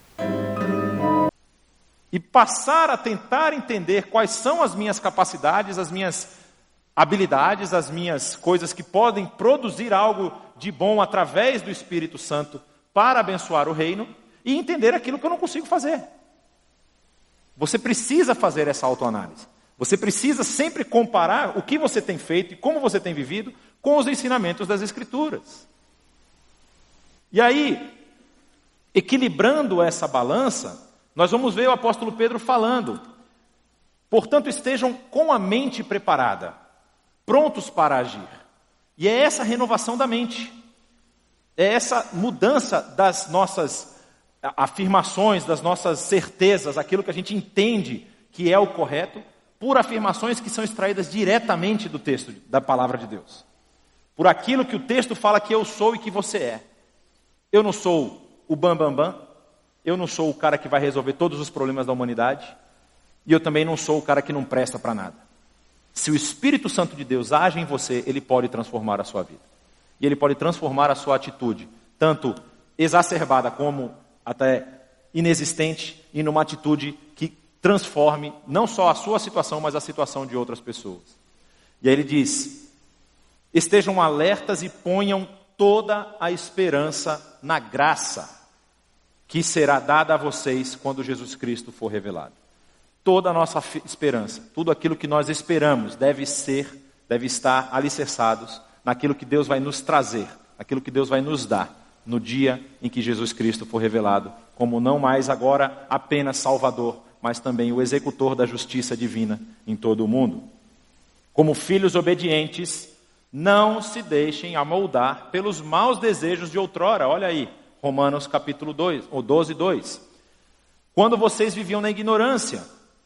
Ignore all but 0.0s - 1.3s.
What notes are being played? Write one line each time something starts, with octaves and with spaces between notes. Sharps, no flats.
G#2 G3 C4 E4
G#2 G3 D#6
D3 D#4 C5 D#5 F5 B5